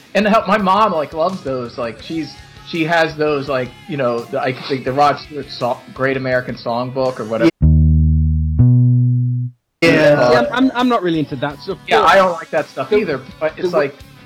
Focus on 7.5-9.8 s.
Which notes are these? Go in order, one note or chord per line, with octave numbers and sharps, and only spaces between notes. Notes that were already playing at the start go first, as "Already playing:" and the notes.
D#2
B2